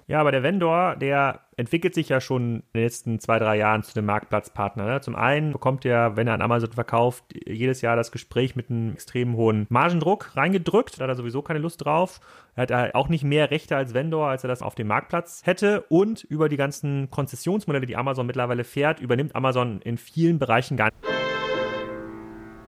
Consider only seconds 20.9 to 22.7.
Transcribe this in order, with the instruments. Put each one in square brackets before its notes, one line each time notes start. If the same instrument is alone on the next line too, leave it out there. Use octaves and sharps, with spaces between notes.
[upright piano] C3 D#3 A3 C4 D#4 [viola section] A4 C5
[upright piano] B1 A2 G3 D#4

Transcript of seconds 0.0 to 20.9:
Ja, aber der Vendor, der entwickelt sich ja schon in den letzten zwei, drei Jahren zu einem Marktplatzpartner. Ne? Zum einen bekommt er, wenn er an Amazon verkauft, jedes Jahr das Gespräch mit einem extrem hohen Margendruck reingedrückt. Da hat er sowieso keine Lust drauf. Er hat auch nicht mehr Rechte als Vendor, als er das auf dem Marktplatz hätte. Und über die ganzen Konzessionsmodelle, die Amazon mittlerweile fährt, übernimmt Amazon in vielen Bereichen gar